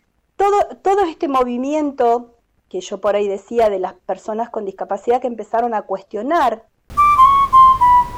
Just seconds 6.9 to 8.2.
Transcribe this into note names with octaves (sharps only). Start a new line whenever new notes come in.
D6
C6
C#6
C6
B5